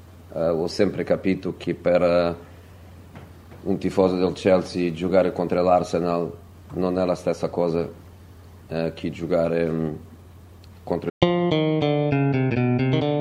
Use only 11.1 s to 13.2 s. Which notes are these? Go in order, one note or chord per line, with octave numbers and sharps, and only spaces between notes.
F3
D#3
D3
C#3
C3
A#2
B2
C3
D#3
D3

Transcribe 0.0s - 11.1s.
Uh, ho sempre capito che per uh, un tifoso del Chelsea giocare contro l'Arsenal non è la stessa cosa uh, che giocare um, contro